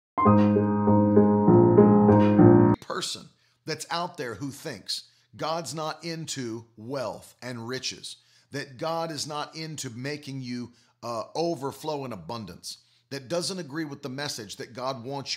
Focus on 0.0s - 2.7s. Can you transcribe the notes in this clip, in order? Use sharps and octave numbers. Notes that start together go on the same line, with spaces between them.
C6
G#2 D#6
G#3
G#2
G#3
A#1
G#3
G#2
A#1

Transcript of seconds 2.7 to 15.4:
person that's out there who thinks God's not into wealth and riches, that God is not into making you uh, overflow in abundance, that doesn't agree with the message that God wants